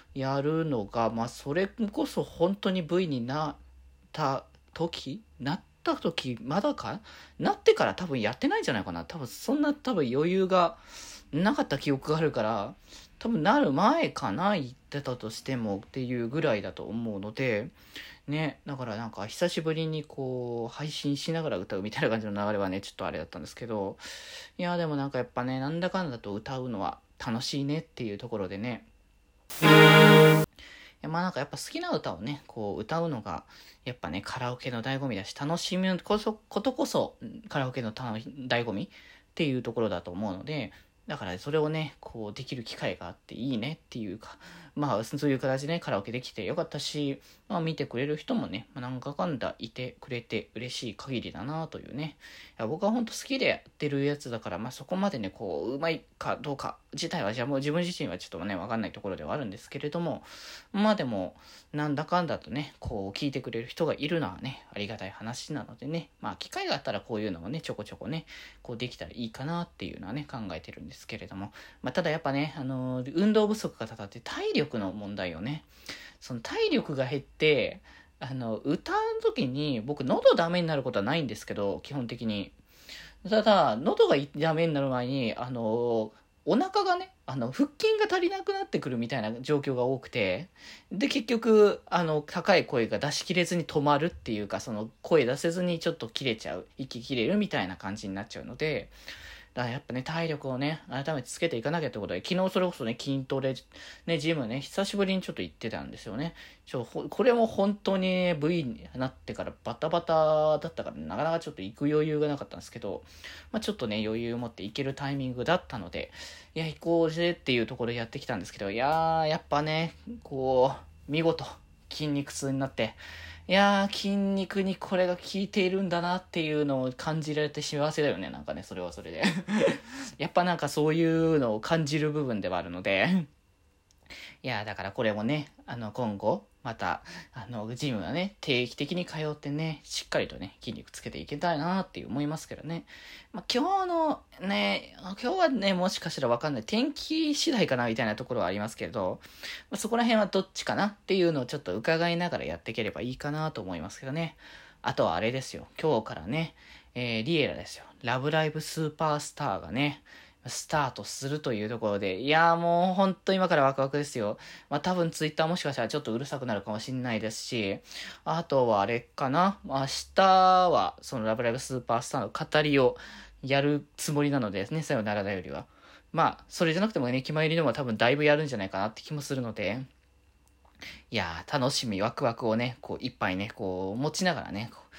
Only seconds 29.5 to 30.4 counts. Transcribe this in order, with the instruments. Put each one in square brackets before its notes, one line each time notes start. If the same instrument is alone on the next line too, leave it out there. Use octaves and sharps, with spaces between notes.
[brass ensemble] D#3 [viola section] G#3 D4 A#4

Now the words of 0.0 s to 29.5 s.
やるのが、まあそれこそ本当に V になっ た時なった時、まだか？なってから多分やってないんじゃないかな。多分そんな多分余裕がなかった記憶があるから、多分なる前かな言ってたとしてもっていうぐらいだと思うので、ね、だからなんか久しぶりにこう配信しながら歌うみたいな感じの流れはね、ちょっとあれだったんですけど、いやでもなんかやっぱね、なんだかんだと歌うのは楽しいねっていうところでね、